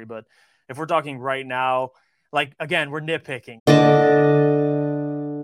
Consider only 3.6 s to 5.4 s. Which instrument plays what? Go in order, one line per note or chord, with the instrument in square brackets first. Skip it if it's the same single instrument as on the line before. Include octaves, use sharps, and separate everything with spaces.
[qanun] D3 D5 D#5 A5